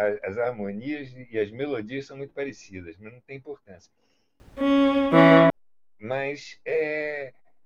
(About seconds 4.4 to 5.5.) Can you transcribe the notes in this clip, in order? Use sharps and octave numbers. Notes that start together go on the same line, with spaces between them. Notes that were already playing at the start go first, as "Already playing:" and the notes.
C#4
E3 C#4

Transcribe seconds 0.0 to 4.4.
as harmonias e as melodias são muito parecidas, mas não tem importância.